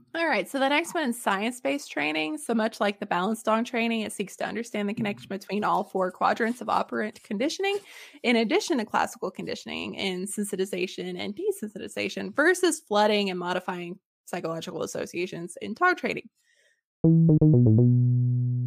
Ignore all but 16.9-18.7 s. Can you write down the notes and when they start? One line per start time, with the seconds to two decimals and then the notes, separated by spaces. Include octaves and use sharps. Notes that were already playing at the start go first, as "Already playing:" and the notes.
17.04 E3
17.29 D#3
17.41 D#3
17.54 B2
17.66 A2
17.78 B2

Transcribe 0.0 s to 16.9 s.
All right. So the next one is science based training. So much like the balanced dog training, it seeks to understand the connection between all four quadrants of operant conditioning, in addition to classical conditioning and sensitization and desensitization versus flooding and modifying psychological associations in dog training.